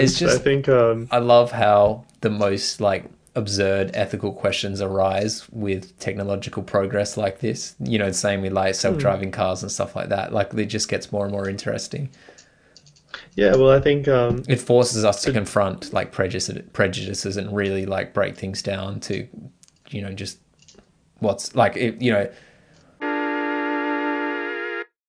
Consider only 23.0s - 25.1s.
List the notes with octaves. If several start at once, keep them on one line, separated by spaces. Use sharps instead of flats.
D4 F4 G#4 A#4